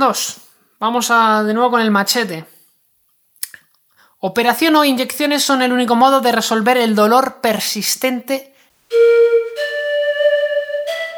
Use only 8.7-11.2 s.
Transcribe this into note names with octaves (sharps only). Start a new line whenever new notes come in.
A#4
D5
E5